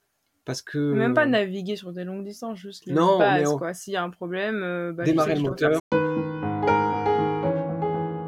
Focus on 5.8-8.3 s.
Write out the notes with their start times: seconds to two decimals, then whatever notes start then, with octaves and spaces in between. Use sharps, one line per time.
5.92 D#3 B4
6.17 D#3
6.42 G#2
6.62 G#4
6.67 G#2 A#4
6.92 G#2
7.06 G#4
7.18 D#3
7.43 E3 C#4
7.69 E3
7.82 G#4
7.94 E3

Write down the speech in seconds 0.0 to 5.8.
Parce que Même pas naviguer sur des longues distances, juste les Non, bases, on- quoi. S'il y a un problème, euh, bah, je Démarrer sais le moteur.